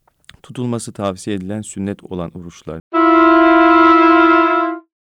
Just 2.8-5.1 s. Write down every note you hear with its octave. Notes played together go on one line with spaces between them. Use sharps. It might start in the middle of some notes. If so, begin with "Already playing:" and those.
E4 F4